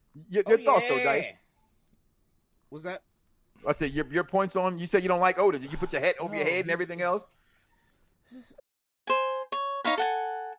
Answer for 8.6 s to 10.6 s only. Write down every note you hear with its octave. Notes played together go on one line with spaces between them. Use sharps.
C5 G#5
C#5
D#4 C#5 F5 B5
A4 F#5 G#5